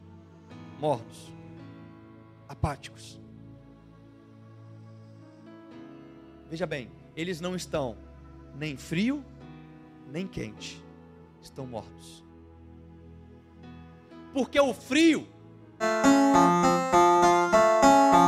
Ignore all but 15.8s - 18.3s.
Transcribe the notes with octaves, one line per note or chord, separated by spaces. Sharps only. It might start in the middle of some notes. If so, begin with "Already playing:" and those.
Already playing: A3 F4
C#4
F3
C4
F3
F4
A3
C#4
F3